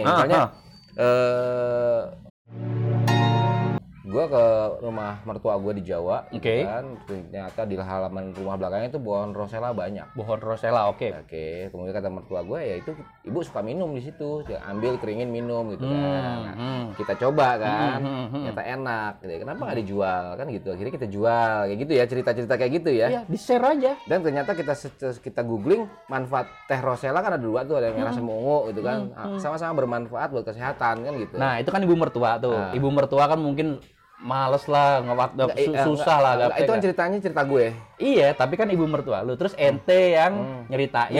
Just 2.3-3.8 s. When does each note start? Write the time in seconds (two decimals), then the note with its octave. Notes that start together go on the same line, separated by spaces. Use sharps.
2.45 A#2 D3 F#3
3.08 F4 G#5 A#5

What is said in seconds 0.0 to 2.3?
Ah, Misalnya ah. eh